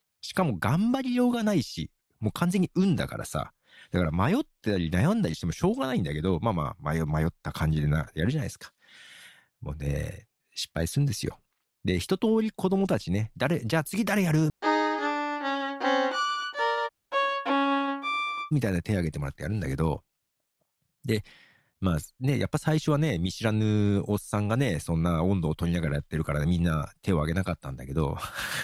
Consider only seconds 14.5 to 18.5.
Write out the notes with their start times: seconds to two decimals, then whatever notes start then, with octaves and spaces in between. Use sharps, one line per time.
14.62 D#4 G#4
15.00 D4
15.42 C#4
15.80 C4 C#4
16.13 D6 F#6
16.54 A#4 D5
17.12 C#5
17.46 C#4
18.03 D6